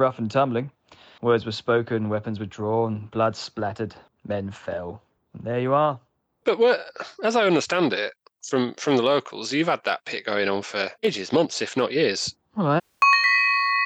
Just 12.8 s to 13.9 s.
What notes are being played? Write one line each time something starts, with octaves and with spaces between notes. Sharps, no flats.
C#6
A#6
B6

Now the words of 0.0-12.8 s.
rough and tumbling. Words were spoken, weapons were drawn, blood splattered, men fell. And there you are. But what, as I understand it from from the locals, you've had that pit going on for ages, months, if not years. Well, I